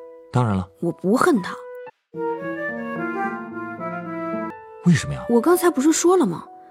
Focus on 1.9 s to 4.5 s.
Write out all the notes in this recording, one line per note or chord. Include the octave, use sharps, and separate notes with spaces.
E3 A#4
C#5
E3
D5
A#3
C#5
E3 F4
G4
A3 F4
A2 F4
F3 E4
F4
F3 E4
A3